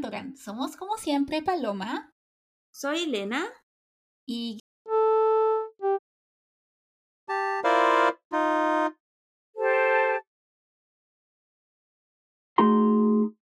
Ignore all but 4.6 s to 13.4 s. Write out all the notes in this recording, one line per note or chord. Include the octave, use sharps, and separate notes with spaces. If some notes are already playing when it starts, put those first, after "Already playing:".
A4
G4
G4 A5
E4 F4 A#4 C5 D5 F5
D#4 F4
G4 A4 C5 A5
A3 D#4 F#4 G#4 A#5 C6